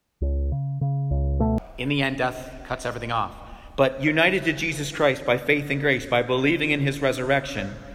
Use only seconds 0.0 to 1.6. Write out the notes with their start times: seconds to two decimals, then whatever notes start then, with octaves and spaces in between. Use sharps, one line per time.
0.21 C#2
0.52 C#3
0.81 C#3
1.11 C#2
1.39 B2 A3